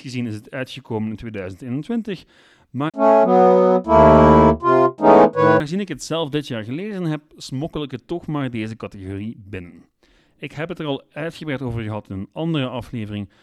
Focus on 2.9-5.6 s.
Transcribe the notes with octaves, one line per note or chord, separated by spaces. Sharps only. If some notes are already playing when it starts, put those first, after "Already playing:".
A3 C#4
F#3 B3
D#2 A3 A#3 E4
C3 F4
E3 G#3 A3 B3 C#4 D#4
A2 D#3 B4 C#5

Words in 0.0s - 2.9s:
gezien is het uitgekomen in 2021, maar